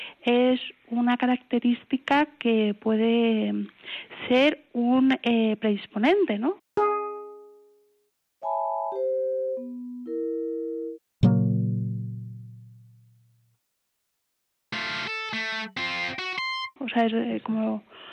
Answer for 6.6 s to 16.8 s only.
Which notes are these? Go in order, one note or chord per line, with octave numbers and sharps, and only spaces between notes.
G#4
C#5 E5 G#5 A5 B5
G4 C5
B3
E4 A#4
A#2 C#3 F#3 A#3
A3 F4
A4
A3
C4 F4
F#4
C6